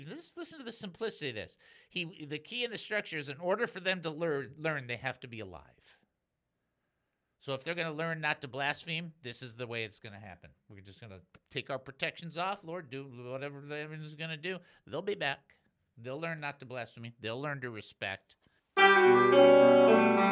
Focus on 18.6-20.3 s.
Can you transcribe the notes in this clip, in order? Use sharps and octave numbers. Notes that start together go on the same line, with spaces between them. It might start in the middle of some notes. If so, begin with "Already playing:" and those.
G3 G4
F#4
B2
G4
G3 C#4
B2
G3 A3
G3